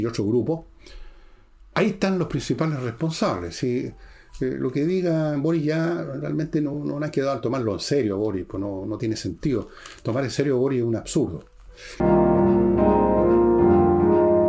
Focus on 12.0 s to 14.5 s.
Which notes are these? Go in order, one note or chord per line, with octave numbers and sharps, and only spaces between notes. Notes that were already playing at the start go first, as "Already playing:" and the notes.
Already playing: C2 C3 D#3 A#3 F4
C2 A#2 F3
C2 A#2 G#3 C4 D#4
A#2 F3 A#3 F4
F2 D3 G3 F4
G#2 F3 G#3 D#4